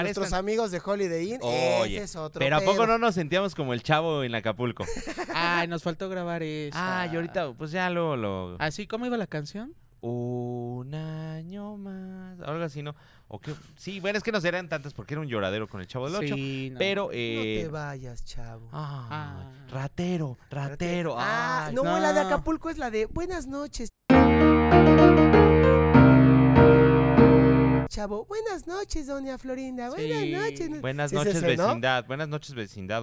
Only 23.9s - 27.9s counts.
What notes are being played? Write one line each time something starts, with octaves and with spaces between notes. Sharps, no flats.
D#2 D#3 C4
D#4
D#2 D#3 F4
D#4
D#4
F4
D#4
D#2 D#3 G#4
C5
C2 C3 D#3 A#4
C2 C3 D#3 A#4
C2 C3 D#3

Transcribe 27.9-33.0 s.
chavo. Buenas noches, doña Florinda. Buenas noches. Buenas noches, vecindad. Buenas noches, vecindad